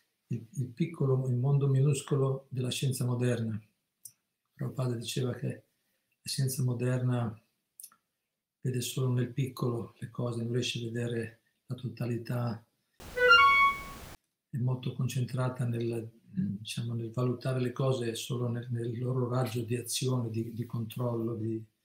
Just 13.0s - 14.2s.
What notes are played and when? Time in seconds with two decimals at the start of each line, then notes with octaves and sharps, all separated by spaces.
13.17 B4
13.28 F6
13.39 C#6